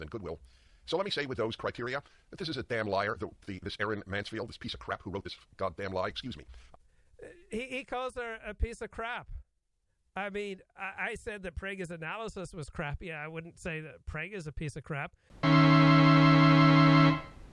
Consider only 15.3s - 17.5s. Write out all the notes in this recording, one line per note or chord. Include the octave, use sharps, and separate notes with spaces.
D#3 C#4 E5 C6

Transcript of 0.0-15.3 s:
than goodwill. So let me say, with those criteria, that this is a damn liar. The, the, this Erin Mansfield, this piece of crap who wrote this goddamn lie, excuse me. He, he calls her a piece of crap. I mean, I, I said that Prager's analysis was crappy. I wouldn't say that Prager's a piece of crap.